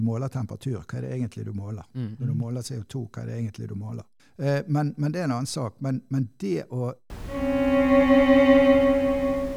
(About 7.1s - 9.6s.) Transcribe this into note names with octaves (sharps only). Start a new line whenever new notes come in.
C4 C#4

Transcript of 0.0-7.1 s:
du måler temperatur, hva er det egentlig du måler? Mm. Når du måler CO2, hva er det egentlig du måler? Men, men det er en annen sak. Men, men det, å,